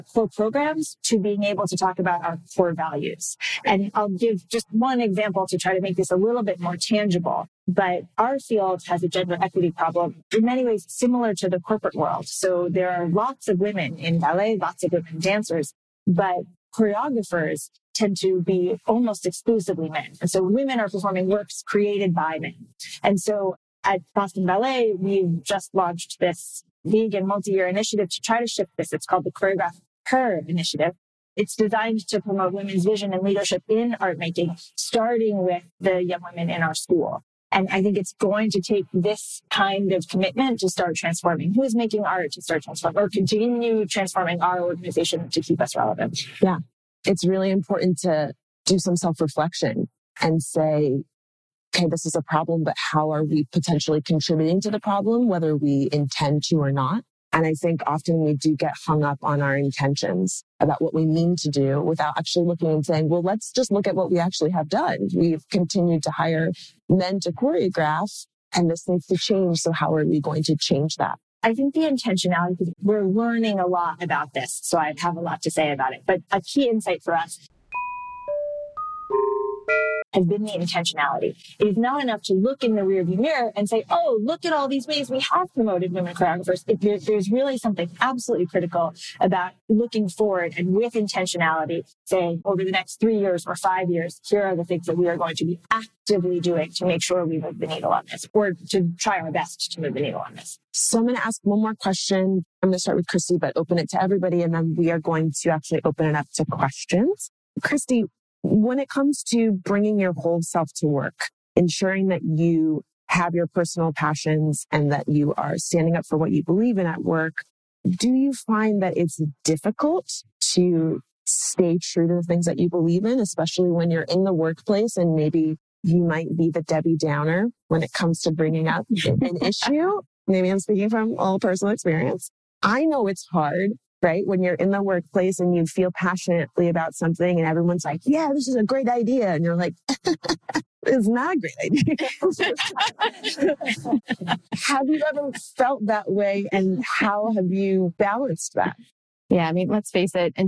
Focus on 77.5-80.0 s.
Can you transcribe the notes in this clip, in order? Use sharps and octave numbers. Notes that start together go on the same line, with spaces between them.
B5 D#7
D5
D#6
G4 G#4 A#5 C6
A4 D#5 F6 B6 D7 D#7